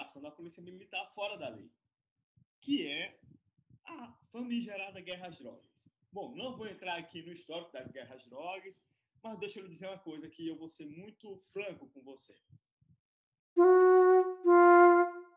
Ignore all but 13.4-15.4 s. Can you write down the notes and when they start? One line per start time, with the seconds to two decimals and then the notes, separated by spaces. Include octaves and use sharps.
13.57 F4
13.64 F#4
14.45 F4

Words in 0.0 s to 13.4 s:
a ação da polícia militar fora da lei, que é a famigerada guerra às drogas. Bom, não vou entrar aqui no histórico das guerras às drogas, mas deixa eu lhe dizer uma coisa que eu vou ser muito franco com você.